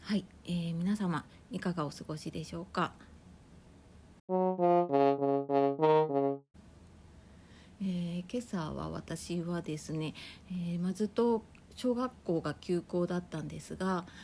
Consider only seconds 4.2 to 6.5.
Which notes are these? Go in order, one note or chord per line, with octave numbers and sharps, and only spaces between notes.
F#3
F3
C#3
C#3
C#3
D#3
C#3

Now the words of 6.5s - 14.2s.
えー今朝は私はですね、えーま、ずっと小学校が休校だったんですが、